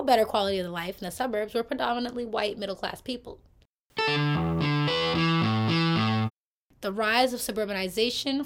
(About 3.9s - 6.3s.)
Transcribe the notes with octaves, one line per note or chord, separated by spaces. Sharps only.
A4
D3
E2
D3
E2 B4
E3
A2
E3
A2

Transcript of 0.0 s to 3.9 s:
better quality of life in the suburbs were predominantly white middle class people.